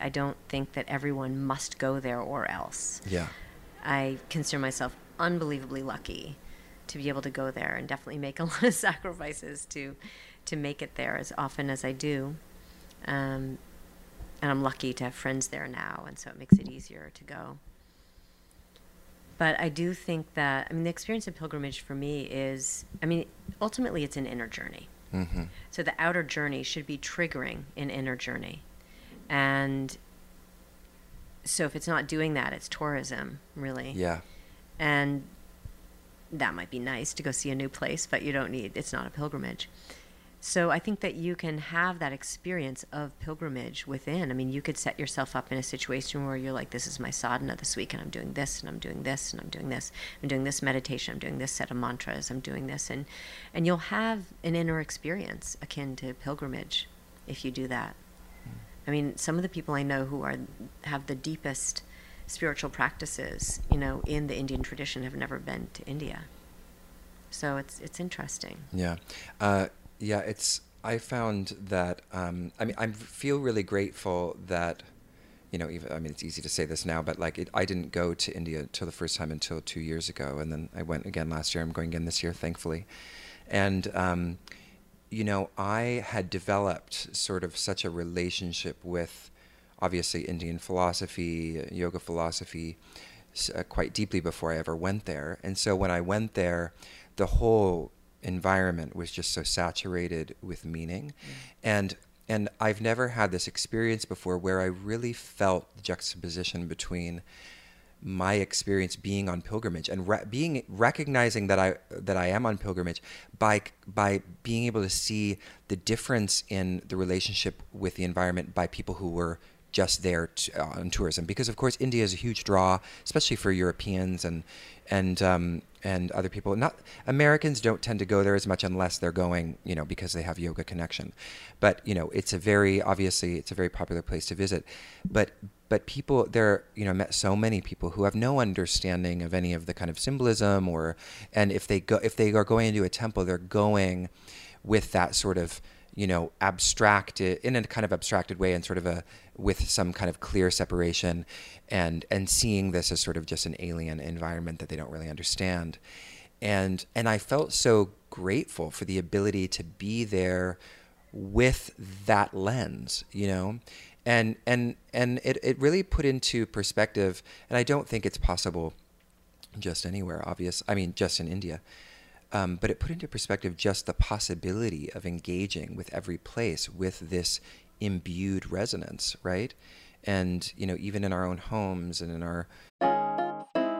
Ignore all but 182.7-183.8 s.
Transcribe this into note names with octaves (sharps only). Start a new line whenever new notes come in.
D#3 G#3 C#4 F4
F4
G#3 C4 D#4 E4